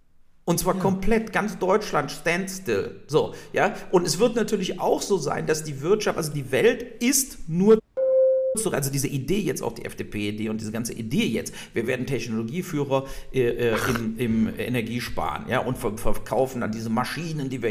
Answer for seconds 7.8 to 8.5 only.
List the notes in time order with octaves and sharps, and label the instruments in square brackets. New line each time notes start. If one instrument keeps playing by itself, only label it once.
[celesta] C5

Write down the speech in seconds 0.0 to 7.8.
Und zwar ja. komplett, ganz Deutschland standstill. So, ja. Und es wird natürlich auch so sein, dass die Wirtschaft, also die Welt ist nur